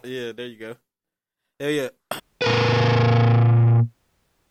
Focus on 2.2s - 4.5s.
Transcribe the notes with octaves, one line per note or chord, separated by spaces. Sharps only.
A#2 A#4 B4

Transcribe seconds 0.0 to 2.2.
Yeah, there you go. Yeah, yeah,